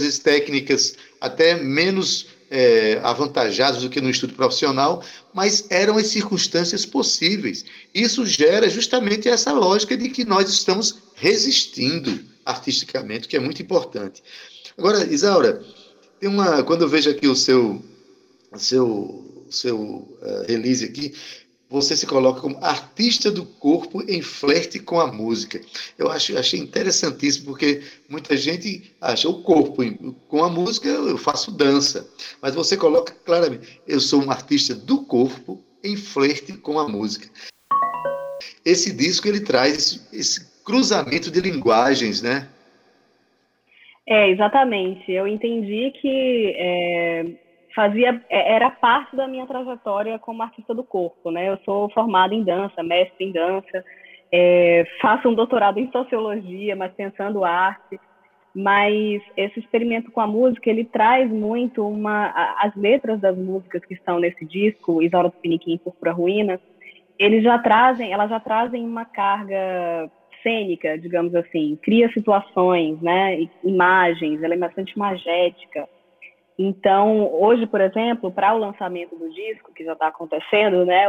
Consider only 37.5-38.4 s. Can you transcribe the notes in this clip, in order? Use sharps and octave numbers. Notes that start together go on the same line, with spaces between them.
C#6
F5
B5
C#5